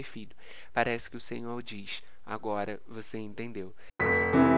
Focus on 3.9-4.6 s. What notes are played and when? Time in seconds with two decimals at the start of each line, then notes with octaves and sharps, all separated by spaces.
4.00 F1 B6
4.33 C3 E3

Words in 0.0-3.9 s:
filho. Parece que o Senhor diz: Agora você entendeu.